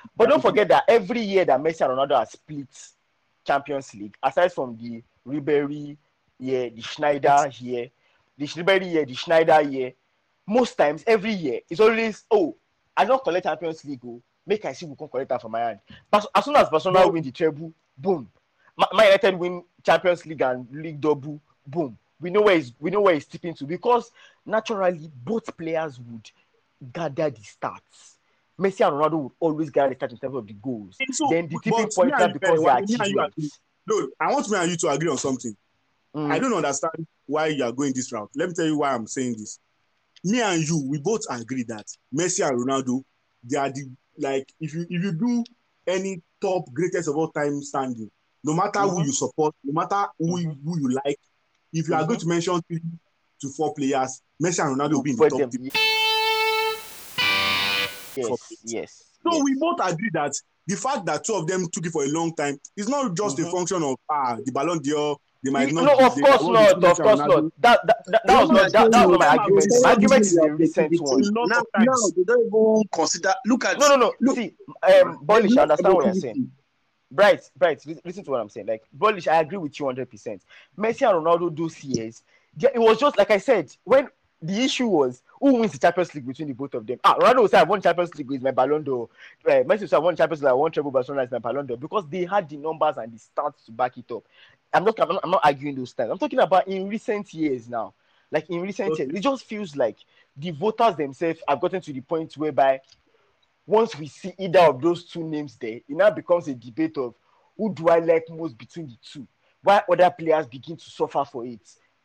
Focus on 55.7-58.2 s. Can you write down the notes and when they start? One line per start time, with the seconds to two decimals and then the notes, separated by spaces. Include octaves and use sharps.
55.75 A4
57.19 B4 D5